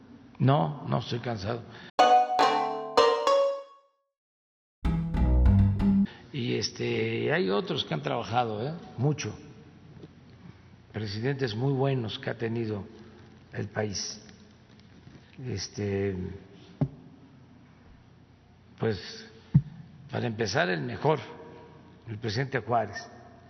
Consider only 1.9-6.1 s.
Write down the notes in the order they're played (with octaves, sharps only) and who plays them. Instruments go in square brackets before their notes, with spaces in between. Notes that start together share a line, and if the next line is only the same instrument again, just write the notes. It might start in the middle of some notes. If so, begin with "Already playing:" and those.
[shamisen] B3 D#5 F#5
D3 A3 C4
A#4 C5 D5
C#5
[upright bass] E3
B1 F#3
G2
D2
G3 C4